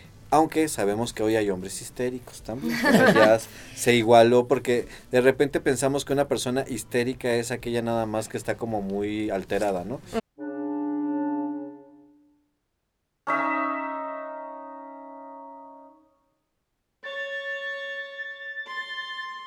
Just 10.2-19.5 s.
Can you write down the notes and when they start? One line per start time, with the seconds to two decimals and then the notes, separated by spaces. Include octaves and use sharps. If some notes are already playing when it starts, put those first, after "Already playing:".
10.39 C#3 D4
13.27 C#4 D#4 E5
17.04 C#5 A6
18.67 C6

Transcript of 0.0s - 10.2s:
Aunque sabemos que hoy hay hombres histéricos también. ya se igualó porque de repente pensamos que una persona histérica es aquella nada más que está como muy alterada, ¿no?